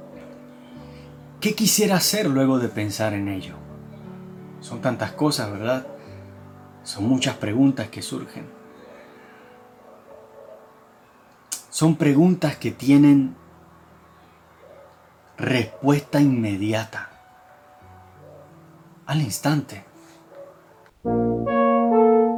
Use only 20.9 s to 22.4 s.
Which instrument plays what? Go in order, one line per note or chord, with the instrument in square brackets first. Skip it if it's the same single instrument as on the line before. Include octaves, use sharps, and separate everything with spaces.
[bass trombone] A#1 [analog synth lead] A#3
[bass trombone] A#3 [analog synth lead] C#5
[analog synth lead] A4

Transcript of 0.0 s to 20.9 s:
¿Qué quisiera hacer luego de pensar en ello? Son tantas cosas, ¿verdad? Son muchas preguntas que surgen. Son preguntas que tienen respuesta inmediata, al instante.